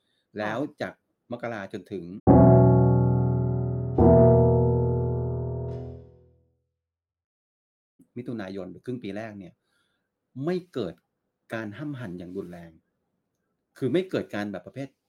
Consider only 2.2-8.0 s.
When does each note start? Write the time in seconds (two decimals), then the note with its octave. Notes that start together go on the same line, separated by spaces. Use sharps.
2.27 E2 B2 F#3 C#4 E4
3.98 E2 B2 A#3 E4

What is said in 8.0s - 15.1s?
มิถุนายนหรือครึ่งปีแรกเนี่ยไม่เกิดการห้ำหั่นอย่างรุนแรงคือไม่เกิดการแบบประเภท